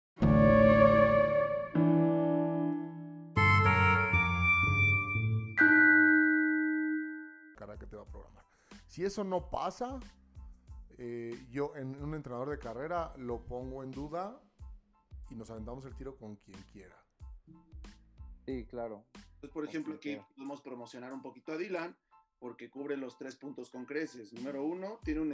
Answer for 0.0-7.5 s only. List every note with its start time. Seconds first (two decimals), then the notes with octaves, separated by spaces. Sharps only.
0.22 D1 A1 D2 C#5 D5
1.75 E3 D4
3.37 G2 A#2 D3 A4 C6
3.65 F#2 A4 A#4 C#5
4.13 F2 D6
4.63 G2 C#3
5.15 A2
5.58 D#4 F#6 G6 B6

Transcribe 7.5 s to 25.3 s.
carrera que te va a programar. Si eso no pasa, eh, yo en un entrenador de carrera lo pongo en duda y nos aventamos el tiro con quien quiera. Sí, claro. Entonces, por ejemplo, aquí podemos promocionar un poquito a Dylan porque cubre los tres puntos con creces. Número uno, tiene un